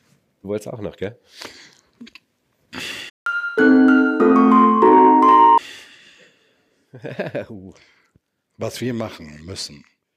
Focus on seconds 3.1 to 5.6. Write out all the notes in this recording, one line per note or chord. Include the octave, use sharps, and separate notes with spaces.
F6
C4 D#4 A4 F#6
F6
A3 C4 F4 A4 D#6
C#6
C6
C4 D#4 F#4 A4 A#5
C6
A#5